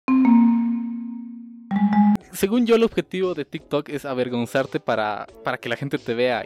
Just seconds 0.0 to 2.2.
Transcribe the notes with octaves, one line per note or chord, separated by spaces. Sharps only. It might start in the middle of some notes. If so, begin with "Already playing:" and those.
C4
A#3
G3
G#3
G#3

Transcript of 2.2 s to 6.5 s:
según yo, el objetivo de TikTok es avergonzarte para, para que la gente te vea